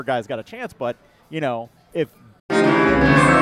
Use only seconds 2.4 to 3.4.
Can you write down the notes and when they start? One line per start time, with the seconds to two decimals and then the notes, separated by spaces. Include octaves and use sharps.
2.50 F3 A3 D#4 E4 G4
2.64 C#3 E3
2.86 C2 C4 C#4
3.01 D3 A3 B3
3.16 F2 C5 C#6 D6 G#6
3.28 D#4 E6 C#7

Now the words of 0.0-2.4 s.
guy's got a chance. But you know, if